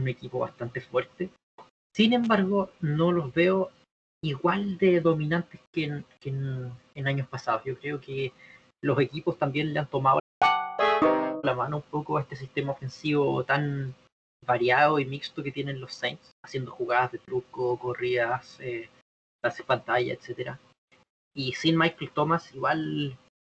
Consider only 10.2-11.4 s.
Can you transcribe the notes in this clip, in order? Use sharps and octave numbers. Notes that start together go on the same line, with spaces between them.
F#5 G5 A5 D6
A3 G#4 D5
C3 D#4 B4 C#6 D#6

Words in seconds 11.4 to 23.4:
la mano un poco a este sistema ofensivo tan variado y mixto que tienen los Saints, haciendo jugadas de truco, corridas, eh, pantalla, etcétera. Y sin Michael Thomas igual